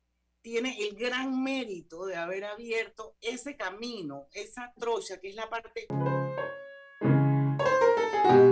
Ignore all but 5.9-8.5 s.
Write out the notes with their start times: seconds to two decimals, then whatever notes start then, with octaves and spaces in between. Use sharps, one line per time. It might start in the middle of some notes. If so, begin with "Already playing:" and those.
Already playing: C#3 F3 G#3
6.00 B4
6.06 C5
6.38 C#5
7.01 C#3 E3 G#3
7.59 C#5
7.65 C5
7.81 A#4
7.97 A4
8.13 G#4
8.24 F#4
8.29 B2 G#3 G4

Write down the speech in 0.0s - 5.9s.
tiene el gran mérito de haber abierto ese camino, esa trocha, que es la parte